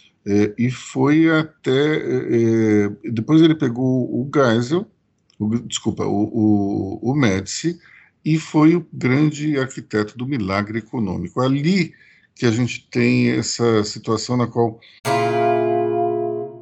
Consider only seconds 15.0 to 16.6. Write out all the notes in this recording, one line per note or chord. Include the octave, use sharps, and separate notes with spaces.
A#2 C#3 E4 F4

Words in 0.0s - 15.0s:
é, e foi até. É, é, depois ele pegou o Geisel, o, desculpa, o, o, o Médici, e foi o grande arquiteto do milagre econômico. Ali que a gente tem essa situação na qual